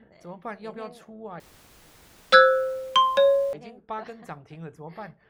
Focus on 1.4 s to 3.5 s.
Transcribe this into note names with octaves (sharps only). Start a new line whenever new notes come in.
C5 E6 F#6 G#6
C6
C#5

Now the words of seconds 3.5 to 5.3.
已经八根涨停了，怎么办？